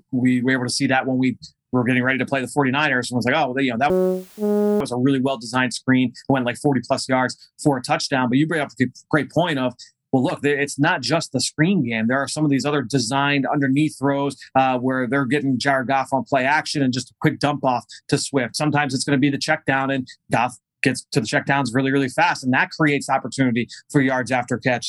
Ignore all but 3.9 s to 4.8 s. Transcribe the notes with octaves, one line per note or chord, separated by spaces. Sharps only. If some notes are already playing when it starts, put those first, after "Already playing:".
Already playing: F#3
G#3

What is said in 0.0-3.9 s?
we were able to see that when we were getting ready to play the 49ers and was like, oh, well, you know, that